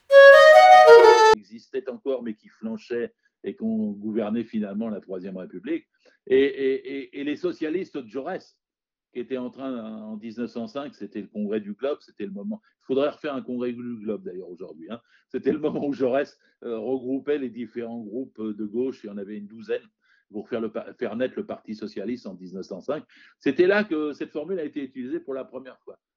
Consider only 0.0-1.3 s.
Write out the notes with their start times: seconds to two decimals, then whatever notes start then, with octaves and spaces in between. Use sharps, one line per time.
0.11 C#5
0.32 D#5
0.54 F#5
0.70 D#5
0.86 A#4
0.98 F#4
1.02 A4